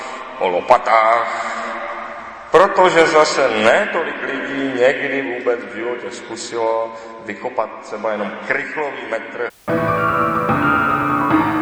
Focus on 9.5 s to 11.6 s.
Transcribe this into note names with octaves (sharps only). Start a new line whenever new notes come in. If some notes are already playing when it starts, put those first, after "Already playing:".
A#1 A2 E3
C#6
D6
F6
E6
D6
D6
F#1 F2 D3 D#6
F6
E6
D#6
D6
C#6
B5
A1 G#2 D#3 A#5
A5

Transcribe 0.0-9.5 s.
o lopatách, protože zase ne tolik lidí někdy vůbec v životě zkusilo vykopat třeba jenom krychlový metr